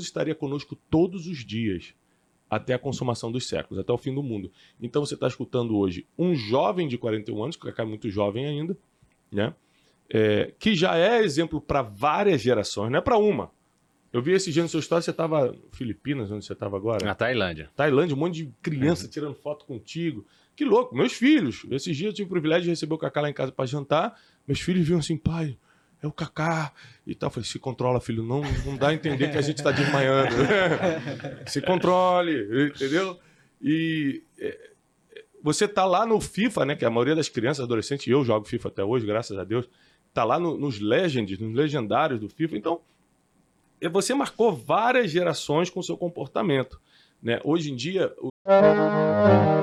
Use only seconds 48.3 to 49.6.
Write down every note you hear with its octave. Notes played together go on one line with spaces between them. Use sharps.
G3
D#3 G#3
D#3
D#3
G#2
G#2 G3
D#3